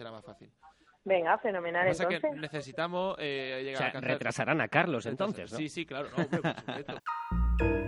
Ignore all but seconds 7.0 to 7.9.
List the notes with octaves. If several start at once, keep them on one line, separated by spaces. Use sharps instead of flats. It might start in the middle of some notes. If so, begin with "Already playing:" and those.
A#5 D#6 F6
A#1
G2 D4 E4 A#4 G#6 D#7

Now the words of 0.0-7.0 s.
será más fácil. Venga, Lo fenomenal, que pasa es que entonces. necesitamos eh, O llegar sea, a retrasarán a Carlos entonces, ¿no? Sí, sí, claro. No, hombre, por supuesto,